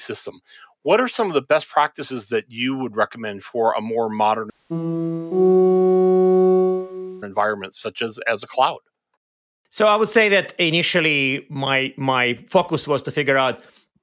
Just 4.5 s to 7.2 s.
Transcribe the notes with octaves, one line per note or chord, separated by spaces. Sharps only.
E3
F#3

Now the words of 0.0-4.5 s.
system. What are some of the best practices that you would recommend for a more modern